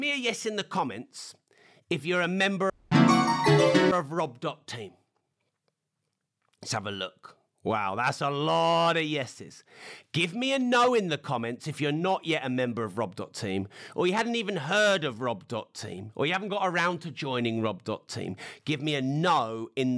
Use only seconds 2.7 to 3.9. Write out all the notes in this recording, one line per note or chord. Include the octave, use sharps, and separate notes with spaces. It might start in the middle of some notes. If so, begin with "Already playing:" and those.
D3 F3 F#3 A#3 C4 E4
F#5 C#6 D6
A#5
D3 E4 G#4 A5 B6
C5 D5
F#3 D4 E4 F#4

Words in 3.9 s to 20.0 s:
of Rob.team. Let's have a look. Wow, that's a lot of yeses. Give me a no in the comments if you're not yet a member of Rob.team, or you hadn't even heard of Rob.team, or you haven't got around to joining Rob.team. Give me a no in